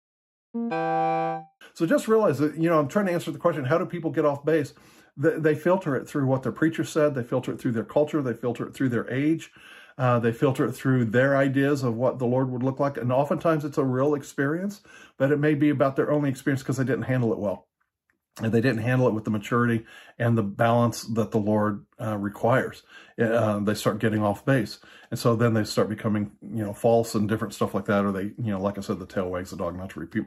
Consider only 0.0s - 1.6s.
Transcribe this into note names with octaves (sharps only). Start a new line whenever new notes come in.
A#3
E3 G5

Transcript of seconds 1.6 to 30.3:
So just realize that, you know, I'm trying to answer the question, how do people get off base? They, they filter it through what their preacher said. They filter it through their culture. They filter it through their age. Uh, they filter it through their ideas of what the Lord would look like. And oftentimes it's a real experience, but it may be about their only experience because they didn't handle it well and they didn't handle it with the maturity and the balance that the Lord uh, requires. Uh, they start getting off base. And so then they start becoming, you know, false and different stuff like that. Or they, you know, like I said, the tail wags the dog, not to repeat